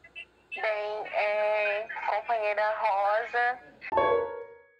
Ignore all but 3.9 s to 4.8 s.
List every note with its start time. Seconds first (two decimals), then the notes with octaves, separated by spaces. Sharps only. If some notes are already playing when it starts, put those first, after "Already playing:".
3.92 A5
3.97 C#5
4.03 B4
4.08 A#4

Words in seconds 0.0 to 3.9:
Bem, é, companheira Rosa,